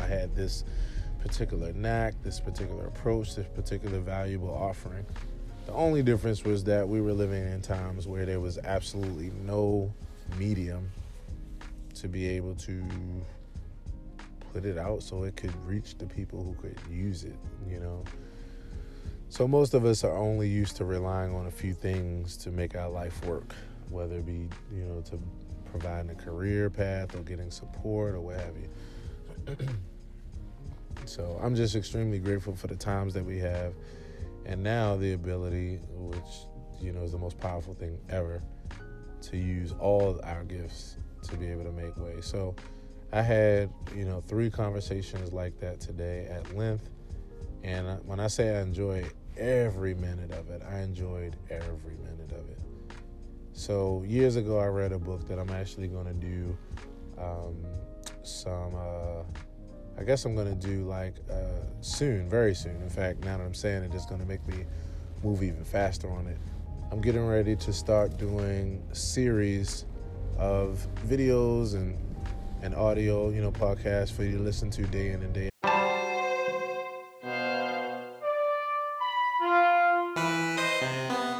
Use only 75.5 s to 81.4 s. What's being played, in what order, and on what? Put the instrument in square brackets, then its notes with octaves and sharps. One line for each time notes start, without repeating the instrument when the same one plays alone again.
[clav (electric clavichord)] G3 A5 [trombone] F#4 [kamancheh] C5
[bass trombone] B2 [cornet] B3 [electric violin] C5 F5
[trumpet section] D5
B5
F4
[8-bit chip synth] E3 B4
C5 D#5 D#6
C3
B3